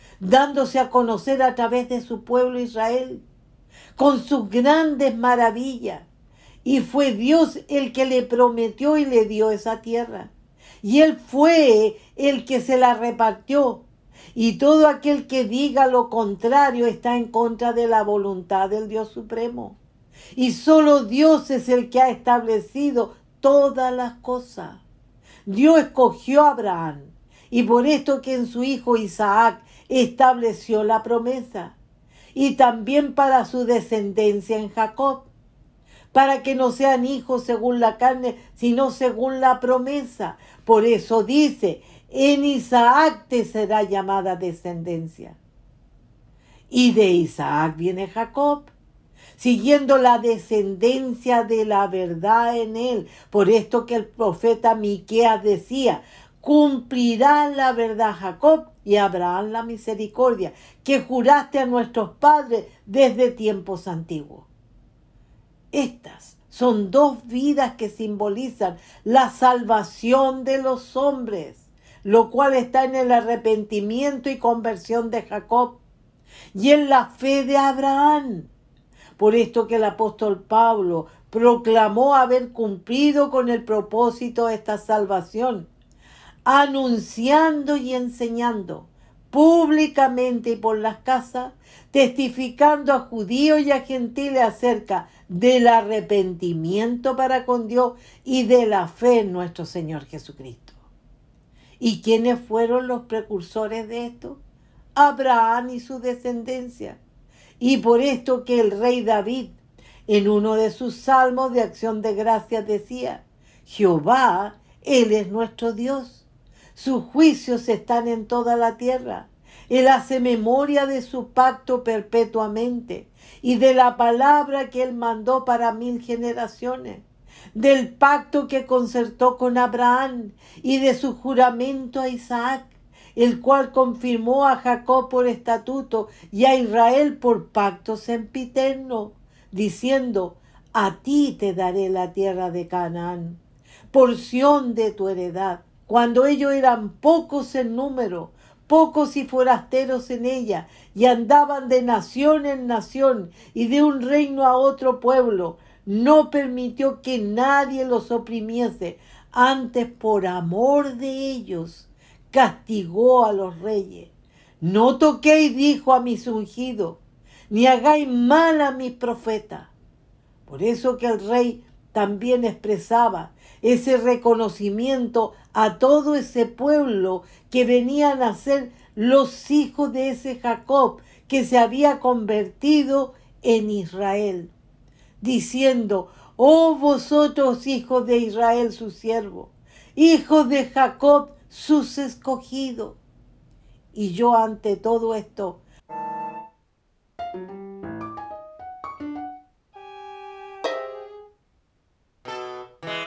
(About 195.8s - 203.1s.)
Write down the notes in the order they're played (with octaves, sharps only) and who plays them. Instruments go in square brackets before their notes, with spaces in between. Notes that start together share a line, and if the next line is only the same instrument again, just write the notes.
[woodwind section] D#3 E3 G3 A3 A5
[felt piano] F5
F#3
G3
A1
D6
G#5
D#5
F#5
C#6
D4
F#5
[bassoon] G4 [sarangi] G#5
[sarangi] G#4 [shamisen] C5 D#5 E5
[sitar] B2 A4
E3 G#3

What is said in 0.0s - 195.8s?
dándose a conocer a través de su pueblo Israel, con sus grandes maravillas. Y fue Dios el que le prometió y le dio esa tierra. Y Él fue el que se la repartió. Y todo aquel que diga lo contrario está en contra de la voluntad del Dios Supremo. Y solo Dios es el que ha establecido todas las cosas. Dios escogió a Abraham y por esto que en su hijo Isaac estableció la promesa, y también para su descendencia en Jacob, para que no sean hijos según la carne, sino según la promesa. Por eso dice, en Isaac te será llamada descendencia. Y de Isaac viene Jacob, siguiendo la descendencia de la verdad en él. Por esto que el profeta Miqueas decía, cumplirá la verdad Jacob y Abraham la misericordia que juraste a nuestros padres desde tiempos antiguos. Estas son dos vidas que simbolizan la salvación de los hombres, lo cual está en el arrepentimiento y conversión de Jacob y en la fe de Abraham. Por esto que el apóstol Pablo proclamó haber cumplido con el propósito de esta salvación anunciando y enseñando públicamente y por las casas, testificando a judíos y a gentiles acerca del arrepentimiento para con Dios y de la fe en nuestro Señor Jesucristo. ¿Y quiénes fueron los precursores de esto? Abraham y su descendencia. Y por esto que el rey David, en uno de sus salmos de acción de gracias, decía, Jehová, Él es nuestro Dios sus juicios están en toda la tierra. Él hace memoria de su pacto perpetuamente y de la palabra que él mandó para mil generaciones, del pacto que concertó con Abraham y de su juramento a Isaac, el cual confirmó a Jacob por estatuto y a Israel por pacto sempiterno, diciendo, a ti te daré la tierra de Canaán, porción de tu heredad cuando ellos eran pocos en número, pocos y forasteros en ella, y andaban de nación en nación y de un reino a otro pueblo, no permitió que nadie los oprimiese, antes por amor de ellos castigó a los reyes. No toquéis, dijo a mis ungidos, ni hagáis mal a mis profetas. Por eso que el rey también expresaba ese reconocimiento a todo ese pueblo que venían a ser los hijos de ese Jacob que se había convertido en Israel, diciendo, oh vosotros hijos de Israel su siervo, hijos de Jacob sus escogidos. Y yo ante todo esto,